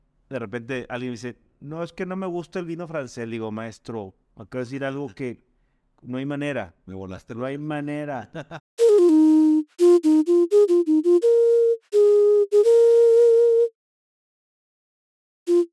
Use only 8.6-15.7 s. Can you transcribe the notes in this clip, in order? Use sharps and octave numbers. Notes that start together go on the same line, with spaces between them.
A#4
G#4
F4
D#4
F4
D#4
F4
G#4
F4
D#4
F4
A#4
G#4
G#4
A#4
F4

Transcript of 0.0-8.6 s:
de repente alguien dice, no, es que no me gusta el vino francés, digo, maestro, acabo de decir algo que no hay manera, Me volaste no hay manera.